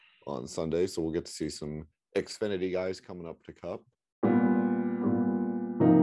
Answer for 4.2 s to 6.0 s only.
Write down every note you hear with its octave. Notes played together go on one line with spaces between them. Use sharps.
A#2 G3 B3
A#2 G3 B3
C3 F3 A#3 D#4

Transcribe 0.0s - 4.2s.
on Sunday. So we'll get to see some Xfinity guys coming up to Cup.